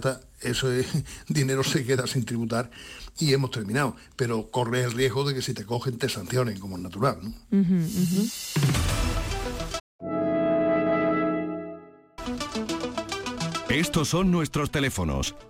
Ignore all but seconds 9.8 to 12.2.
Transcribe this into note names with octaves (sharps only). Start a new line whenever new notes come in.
F#1 F2 D#4 G#4 E5